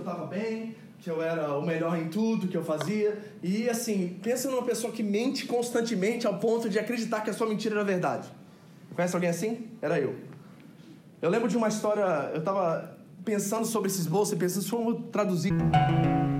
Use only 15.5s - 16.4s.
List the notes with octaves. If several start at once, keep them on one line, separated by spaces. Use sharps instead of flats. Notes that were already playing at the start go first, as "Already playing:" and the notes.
Already playing: E3
D#2
C#3 F#5
E3
C#3